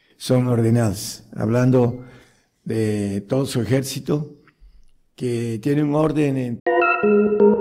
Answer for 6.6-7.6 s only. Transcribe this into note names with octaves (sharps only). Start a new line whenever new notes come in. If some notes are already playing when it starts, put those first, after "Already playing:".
F4 B4 A#5
F5 E6
G#3
G#3 A#4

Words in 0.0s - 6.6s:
son ordenadas. Hablando de todo su ejército, que tiene un orden en